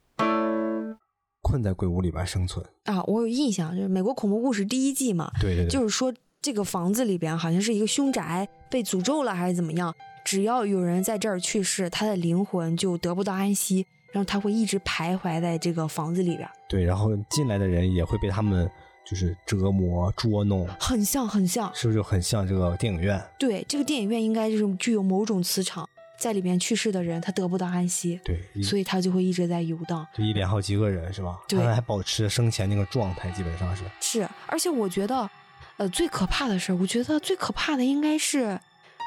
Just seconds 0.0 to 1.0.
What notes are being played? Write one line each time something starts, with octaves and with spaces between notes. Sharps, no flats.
A3 E4 C#5 D5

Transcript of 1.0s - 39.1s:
困在鬼屋里边生存啊。我有印象，就是美国恐怖故事第一季嘛，对对对，就是说这个房子里边好像是一个凶宅，被诅咒了还是怎么样？只要有人在这儿去世，他的灵魂就得不到安息，然后他会一直徘徊在这个房子里边。对，然后进来的人也会被他们就是折磨捉弄，很像很像，是不是就很像这个电影院？对，这个电影院应该就是具有某种磁场。在里面去世的人，他得不到安息，对，所以他就会一直在游荡，就一连好几个人是吧？对，还保持生前那个状态，基本上是。是，而且我觉得，呃，最可怕的是，我觉得最可怕的应该是